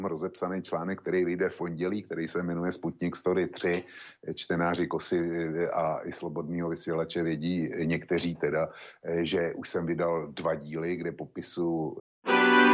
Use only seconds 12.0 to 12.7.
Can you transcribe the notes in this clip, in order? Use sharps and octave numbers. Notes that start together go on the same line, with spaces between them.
F#3 B3 D4 G4 B4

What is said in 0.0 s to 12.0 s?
rozepsaný článek, který vyjde v pondělí, který se jmenuje Sputnik Story 3. Čtenáři Kosy a i Slobodného vysílače vědí někteří teda, že už jsem vydal dva díly, kde popisu